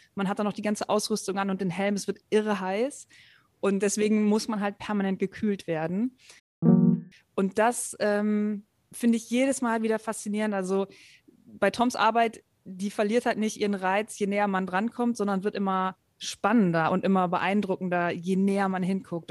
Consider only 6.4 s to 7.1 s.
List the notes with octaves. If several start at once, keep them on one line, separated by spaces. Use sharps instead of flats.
E3 F#3 A#3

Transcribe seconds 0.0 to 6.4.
Man hat dann noch die ganze Ausrüstung an und den Helm, es wird irre heiß und deswegen muss man halt permanent gekühlt werden.